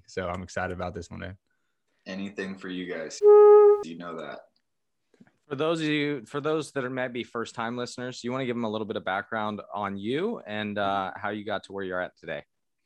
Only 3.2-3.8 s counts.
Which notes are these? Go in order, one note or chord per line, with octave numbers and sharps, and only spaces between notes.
G#4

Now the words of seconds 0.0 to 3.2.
So I'm excited about this one, man. Anything for you guys.